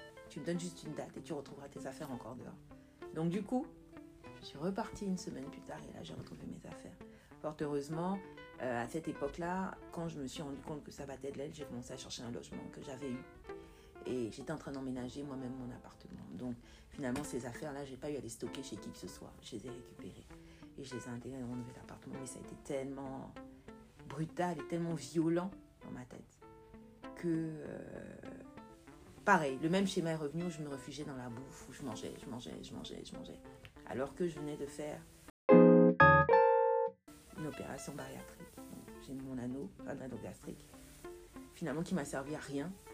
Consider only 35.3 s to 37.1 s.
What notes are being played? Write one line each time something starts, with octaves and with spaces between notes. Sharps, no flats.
F3 B3 D#4 G#4 C5
E2 D3 C#5 A5 D#6 G#6
A#4 C5 A5